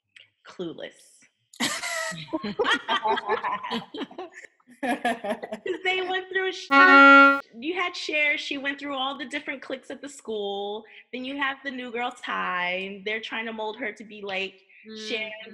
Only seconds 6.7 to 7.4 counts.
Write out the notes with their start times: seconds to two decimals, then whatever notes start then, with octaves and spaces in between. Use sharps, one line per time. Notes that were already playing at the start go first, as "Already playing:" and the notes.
6.71 C#4
6.79 F#4
6.87 C#4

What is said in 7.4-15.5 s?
you had Cher, she went through all the different cliques at the school. Then you have the new girl Tai, and they're trying to mold her to be like Cher and mm.